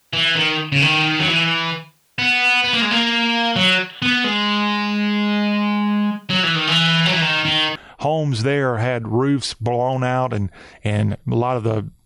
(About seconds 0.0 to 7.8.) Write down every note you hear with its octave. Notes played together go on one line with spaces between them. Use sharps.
E3
D#3
C#3
D#3
F#3
E3
B3
B3
A#3
G#3
A#3
F#3
B3
G#3
F#3
E3
D#3
E3
F#3
E3
D#3
D#3